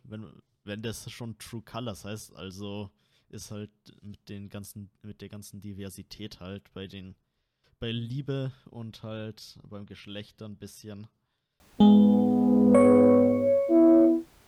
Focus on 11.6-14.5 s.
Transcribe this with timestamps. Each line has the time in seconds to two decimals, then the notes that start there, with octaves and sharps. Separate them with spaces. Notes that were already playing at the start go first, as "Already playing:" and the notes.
11.80 G#2 G#3 B3
12.74 C#5
13.70 B3 E4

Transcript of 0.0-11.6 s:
wenn, wenn das schon True Colors heißt, also ist halt mit den ganzen, mit der ganzen Diversität halt bei den bei Liebe und halt beim Geschlecht ein bisschen.